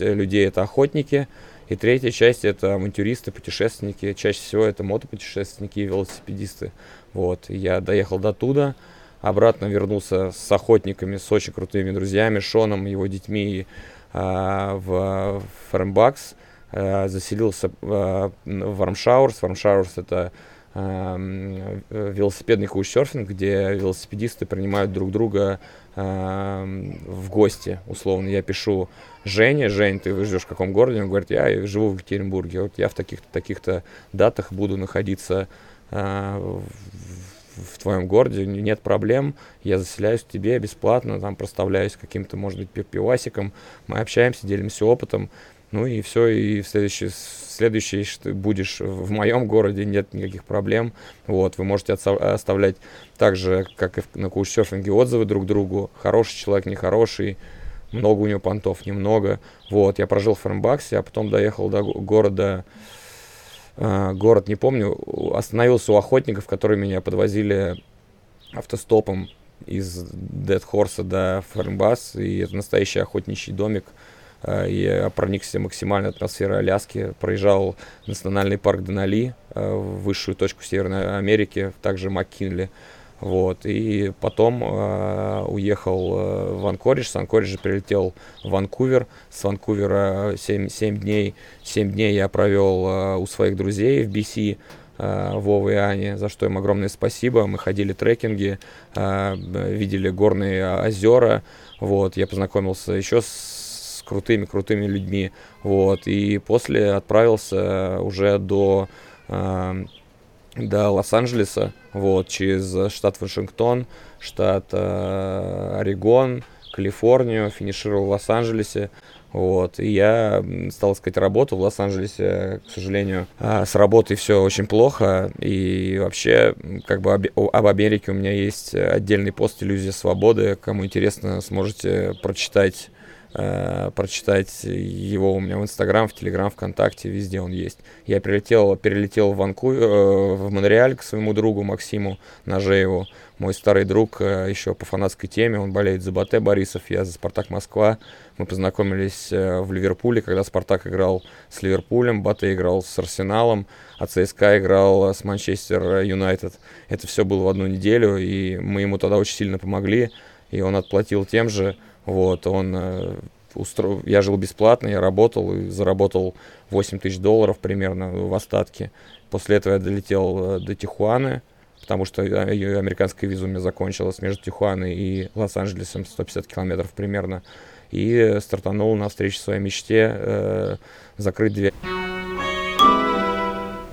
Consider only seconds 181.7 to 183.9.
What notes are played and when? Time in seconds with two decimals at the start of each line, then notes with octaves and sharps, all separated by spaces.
181.83 F#3 F#4
182.37 C#5 D#5 C#6 G#6
182.79 G#3 C4 E4 B4 D6
183.13 G3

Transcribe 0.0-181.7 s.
людей это охотники, и третья часть это авантюристы, путешественники. Чаще всего это мотопутешественники и велосипедисты. Вот, я доехал до туда, обратно вернулся с охотниками, с очень крутыми друзьями, Шоном, его детьми э, в Фермбакс. Э, заселился э, в Армшаурс. Армшаурс это велосипедный каучсерфинг, где велосипедисты принимают друг друга э, в гости, условно. Я пишу Жене, Жень, ты живешь в каком городе? Он говорит, я живу в Екатеринбурге. Вот я в таких-то таких-то датах буду находиться а, в твоем городе, нет проблем, я заселяюсь к тебе бесплатно, там проставляюсь каким-то, может быть, пивасиком, мы общаемся, делимся опытом, ну и все, и в следующий, следующий ты будешь в моем городе, нет никаких проблем, вот, вы можете оставлять так же, как и на каучсерфинге, отзывы друг другу, хороший человек, нехороший, много у него понтов, немного, вот, я прожил в Фермбаксе, а потом доехал до города а, город, не помню, остановился у охотников, которые меня подвозили автостопом из Dead Horse до Фермбас, и это настоящий охотничий домик. А, я проникся максимально атмосферой Аляски, проезжал национальный парк Денали, а, высшую точку Северной Америки, также Маккинли. Вот, и потом э, уехал э, в Анкоридж, с Анкориджа прилетел в Ванкувер, с Ванкувера 7, 7 дней, 7 дней я провел э, у своих друзей в BC, э, Вовы и Ани, за что им огромное спасибо. Мы ходили трекинги, э, видели горные озера, вот, я познакомился еще с крутыми-крутыми людьми, вот, и после отправился уже до э, до Лос-Анджелеса, вот, через штат Вашингтон, штат э, Орегон, Калифорнию, финишировал в Лос-Анджелесе, вот, и я стал искать работу в Лос-Анджелесе, к сожалению, а с работой все очень плохо, и вообще, как бы об Америке у меня есть отдельный пост «Иллюзия свободы», кому интересно, сможете прочитать э, прочитать его у меня в Инстаграм, в Телеграм, ВКонтакте, везде он есть. Я прилетел, перелетел в Ванкувер, э, в Монреаль к своему другу Максиму Нажееву. Мой старый друг э, еще по фанатской теме, он болеет за Батэ Борисов, я за Спартак Москва. Мы познакомились э, в Ливерпуле, когда Спартак играл с Ливерпулем, Батэ играл с Арсеналом, а ЦСКА играл с Манчестер Юнайтед. Это все было в одну неделю, и мы ему тогда очень сильно помогли, и он отплатил тем же. Вот, он э, устро... я жил бесплатно, я работал и заработал 8 тысяч долларов примерно в остатке. После этого я долетел до Тихуаны, потому что американская виза у меня закончилась между Тихуаной и Лос-Анджелесом, 150 километров примерно. И стартанул на встречу своей мечте э, закрыть две